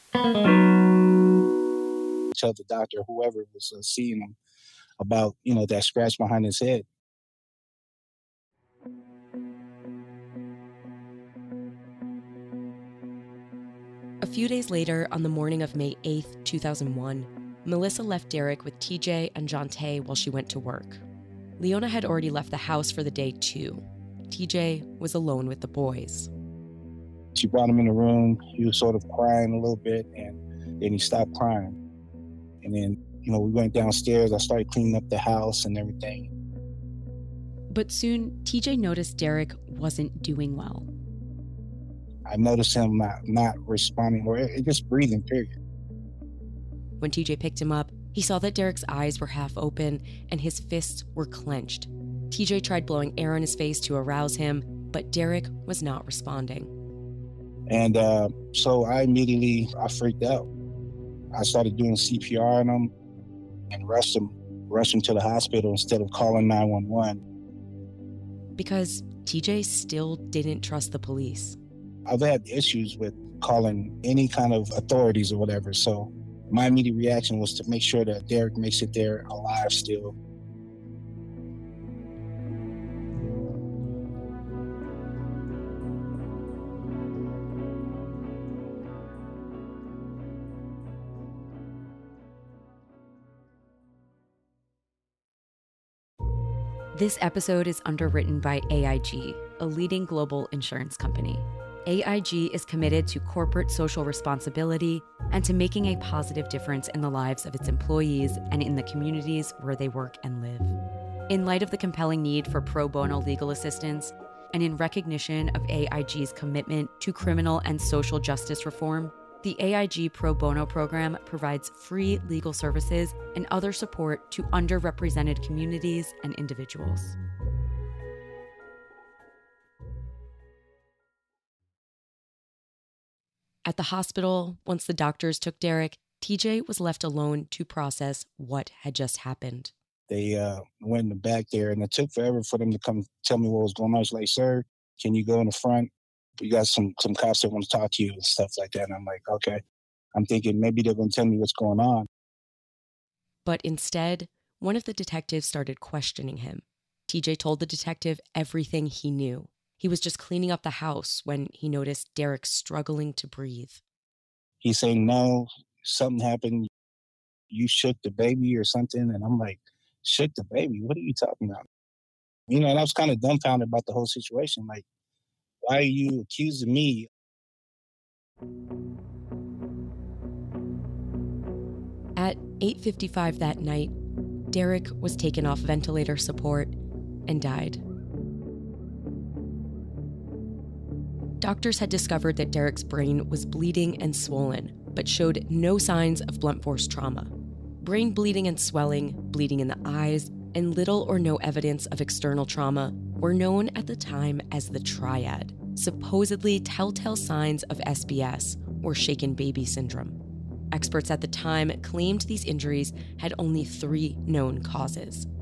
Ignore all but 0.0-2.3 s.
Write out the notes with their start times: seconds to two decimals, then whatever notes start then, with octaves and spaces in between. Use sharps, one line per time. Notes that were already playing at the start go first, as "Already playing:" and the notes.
0.15 B3
0.24 A#3
0.35 G#3
0.44 F#3 B3 D#4 F#4 B4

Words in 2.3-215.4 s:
tell the doctor, whoever was uh, seeing him, about you know that scratch behind his head. A few days later, on the morning of May 8th, 2001, Melissa left Derrick with TJ and Jonte while she went to work. Leona had already left the house for the day too. TJ was alone with the boys. She brought him in the room. He was sort of crying a little bit, and then he stopped crying. And then you know, we went downstairs. I started cleaning up the house and everything. But soon, TJ noticed Derrick wasn't doing well. I noticed him not, not responding or just breathing, period. When TJ picked him up, he saw that Derrick's eyes were half open and his fists were clenched. TJ tried blowing air on his face to arouse him, but Derrick was not responding. And uh, so I immediately I freaked out. I started doing CPR on him and rushed him, rushed him to the hospital instead of calling 911. Because TJ still didn't trust the police. I've had issues with calling any kind of authorities or whatever. So my immediate reaction was to make sure that Derrick makes it there alive still This episode is underwritten by AIG, a leading global insurance company. AIG is committed to corporate social responsibility and to making a positive difference in the lives of its employees and in the communities where they work and live. In light of the compelling need for pro bono legal assistance, and in recognition of AIG's commitment to criminal and social justice reform, the AIG Pro Bono program provides free legal services and other support to underrepresented communities and individuals. At the hospital, once the doctors took Derrick, TJ was left alone to process what had just happened. They uh, went in the back there, and it took forever for them to come tell me what was going on. I was like, "Sir, can you go in the front? we got some some cops that want to talk to you and stuff like that. And I'm like, okay. I'm thinking maybe they're going to tell me what's going on. But instead, one of the detectives started questioning him. TJ told the detective everything he knew. He was just cleaning up the house when he noticed Derrick struggling to breathe. He's saying, No, something happened. You shook the baby or something. And I'm like, Shook the baby? What are you talking about? You know, and I was kind of dumbfounded about the whole situation. Like, why are you accusing me? At 8:55 that night, Derrick was taken off ventilator support and died. Doctors had discovered that Derrick's brain was bleeding and swollen, but showed no signs of blunt force trauma. Brain bleeding and swelling, bleeding in the eyes, and little or no evidence of external trauma were known at the time as the triad, supposedly telltale signs of SBS, or shaken baby syndrome. Experts at the time claimed these injuries had only three known causes